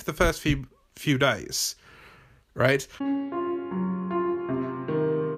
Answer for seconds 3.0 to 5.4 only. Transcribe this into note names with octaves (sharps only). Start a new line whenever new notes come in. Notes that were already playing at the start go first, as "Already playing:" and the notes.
Already playing: C#4
F4
F#3
F4
C3
D#3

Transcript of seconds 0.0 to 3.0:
for the first few few days right?